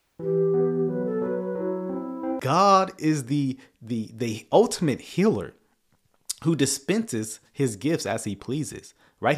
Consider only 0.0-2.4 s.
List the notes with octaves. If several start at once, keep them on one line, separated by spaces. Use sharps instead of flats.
E3 G4
B3
F#3 B4
A4
F#3 B4
B4
F#3 E4
C4
C4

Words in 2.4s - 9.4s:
God is the the the ultimate healer who dispenses his gifts as he pleases, right?